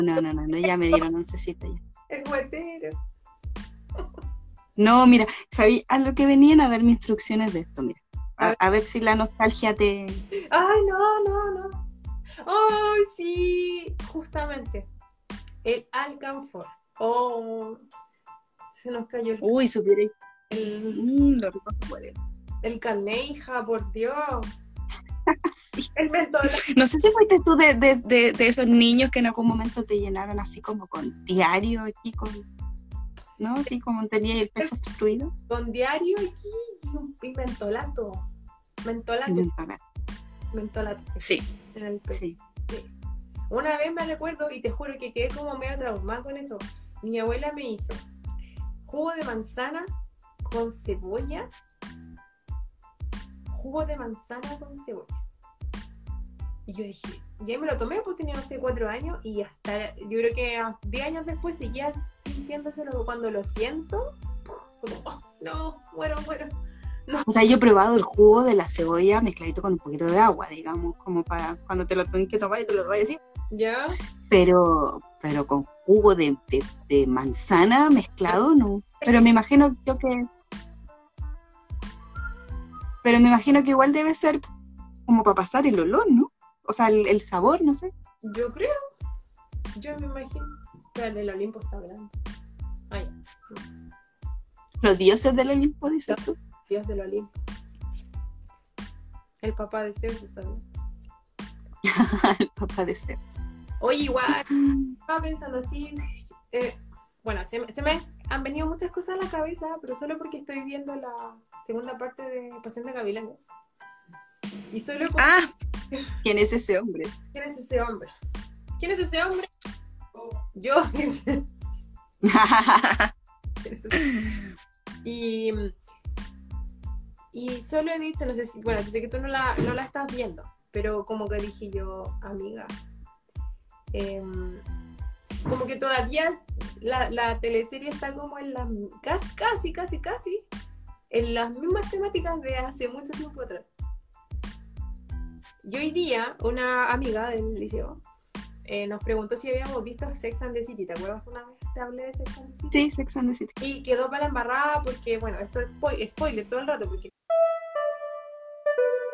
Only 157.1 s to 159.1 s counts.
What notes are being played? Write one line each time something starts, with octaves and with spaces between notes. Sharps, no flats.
E5
D5
D5
B4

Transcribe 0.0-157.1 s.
no, no, no, no, ya me dieron oncecita ya. el juguetero. No, mira, sabí a lo que venían a darme instrucciones de esto, mira. A, a ver si la nostalgia te. Ay, no, no, no. Ay, sí, justamente. El alcanfor. Oh, se nos cayó el, Uy, supiera. el, Mm, el caneija, por Dios. Sí. El mentol. No sé si fuiste tú de, de, de, de esos niños que en algún momento te llenaron así como con diario aquí, con. ¿No? Así como tenía el pecho obstruido. con diario aquí y, un- y mentolato. Mentolato, mentolato. Sí, En el pecho. sí. Una vez me recuerdo y te juro que quedé como medio traumada con eso. Mi abuela me hizo jugo de manzana con cebolla. Jugo de manzana con cebolla. Y yo dije, y ahí me lo tomé, pues tenía, no sé, cuatro años y hasta, yo creo que a 10 años después seguía sintiéndoselo cuando lo siento. Como, oh, no, muero, muero. O sea, yo he probado el jugo de la cebolla mezcladito con un poquito de agua, digamos, como para cuando te lo tenés que tomar y te lo vayas así. ¿Ya? Pero, pero con jugo de, de, de manzana mezclado, no. Pero me imagino yo que. Pero me imagino que igual debe ser como para pasar el olor, ¿no? O sea, el, el sabor, no sé. Yo creo. Yo me imagino. Pero el del Olimpo está grande. Ay, Los dioses del Olimpo, dices tú. Dios del Olimpo. El papá de Zeus está el papá de Zeus. Oye, igual, estaba pensando así. eh, bueno, se, me- se me han venido muchas cosas a la cabeza, pero solo porque estoy viendo la segunda parte de Pasión de Gavilanes. Y solo porque Ah, ¿quién es ese hombre? ¿Quién es ese hombre? ¿Quién es ese hombre? Yo. Y, y solo he dicho, no sé si, bueno, sé que tú no la, no la estás viendo, pero como que dije yo, amiga, em, como que todavía la, la teleserie está como en las, casi, casi, casi, casi, en las mismas temáticas de hace mucho tiempo atrás. Y hoy día, una amiga del liceo eh, nos preguntó si habíamos visto Sex and the City. ¿Te acuerdas una vez te hablé de Sex and the City? Sí, Sex and the City. Y quedó para la embarrada porque, bueno, esto es spoiler, spoiler todo el rato porque